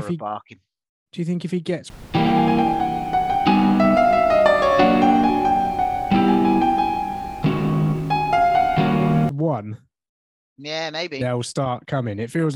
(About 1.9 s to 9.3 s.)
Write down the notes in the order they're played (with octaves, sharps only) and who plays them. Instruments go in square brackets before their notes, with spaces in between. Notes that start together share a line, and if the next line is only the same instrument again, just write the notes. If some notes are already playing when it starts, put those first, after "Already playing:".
[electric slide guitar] E3 G3 A#3 [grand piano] G5
[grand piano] G5
G#5
G#5
G5
F#5
F#5
G5
[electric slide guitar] G3 B3 D#4 F#4 [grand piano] G#5
[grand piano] E5
F5
E5
D#5
D5
C#5
[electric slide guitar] F#3 A#3 D4 F#4 [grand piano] F#5
[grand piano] G5
G#5
G5
F#5
[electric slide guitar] G3 B3 E4 G4 [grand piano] G5
[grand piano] G#5
G#5
G5
G#5
[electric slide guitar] D#3 G#3 C#4 F#4
[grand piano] G#5
F5
F#5
[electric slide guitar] D#3 G3 A#3 C#4 F#4